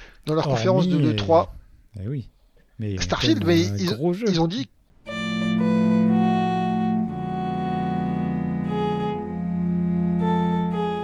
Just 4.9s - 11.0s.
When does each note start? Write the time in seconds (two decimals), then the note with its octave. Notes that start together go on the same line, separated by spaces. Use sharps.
5.09 A2 F3 A3 D5
5.59 B4
6.11 F#4
7.13 F2 D3 G#3 B3 F#4
8.67 G#4
9.18 F2 F3 G#3
10.20 A4
10.72 G#4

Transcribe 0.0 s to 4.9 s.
dans leur conférence de euh, l'E3. Eh oui. Mais y a Starfield, mais ils- ont dit,